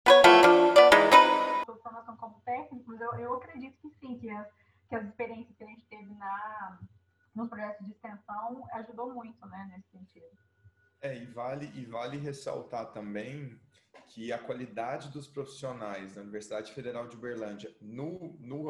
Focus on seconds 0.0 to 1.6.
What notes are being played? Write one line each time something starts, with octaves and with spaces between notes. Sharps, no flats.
B3 B4 C#5
E3 F3 A3 B3
F3 D4
B3 D5
E3 G#3 D#4
C4 D#4 B4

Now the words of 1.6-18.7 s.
sua formação como técnico, mas eu, eu acredito que sim, que as, que as experiências que a gente teve na, nos projetos de extensão ajudou muito né, nesse sentido. É, e vale, e vale ressaltar também que a qualidade dos profissionais da Universidade Federal de Uberlândia no, no